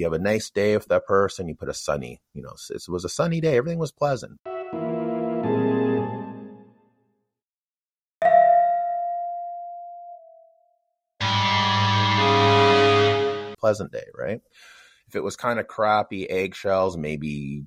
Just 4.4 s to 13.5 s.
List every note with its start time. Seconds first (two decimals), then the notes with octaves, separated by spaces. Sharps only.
4.46 F#4 E5
4.73 E3 A#3 E4 F4
5.43 A#2 G3 G#3 C4 G#4 A5
8.22 E5 F5
11.21 G#2 G3
12.18 C#3